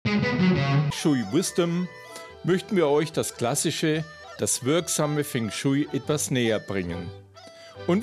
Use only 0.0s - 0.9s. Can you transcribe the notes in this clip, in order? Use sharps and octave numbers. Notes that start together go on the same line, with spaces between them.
G#3
B3
F#3
C#3